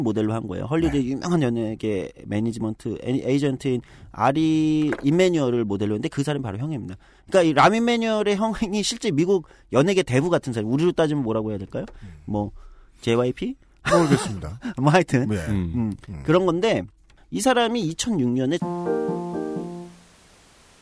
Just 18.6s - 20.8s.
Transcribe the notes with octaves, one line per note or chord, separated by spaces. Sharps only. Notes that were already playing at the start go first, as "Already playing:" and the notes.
F3
A#3 D#4 G4 A#4
F3
A#3 D#4 G4 A#4
F3